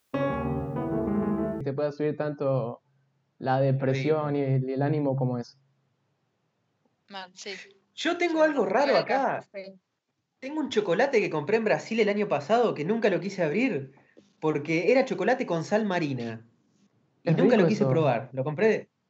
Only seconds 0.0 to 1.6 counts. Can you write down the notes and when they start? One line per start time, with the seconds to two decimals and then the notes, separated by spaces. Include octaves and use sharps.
0.13 C#3 C#4
0.30 D#2
0.45 C#3
0.60 D#2
0.76 E3 B3
0.91 D#2 A3
1.07 D#2 G#3
1.14 A3
1.22 E3 G#3
1.38 E3 A3